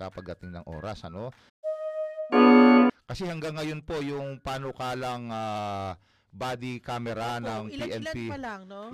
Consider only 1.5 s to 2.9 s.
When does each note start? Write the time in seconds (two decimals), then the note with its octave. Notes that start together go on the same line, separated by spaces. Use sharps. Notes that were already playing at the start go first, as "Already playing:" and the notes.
1.64 D#5
2.32 B3 D4 F4 G#4 C#5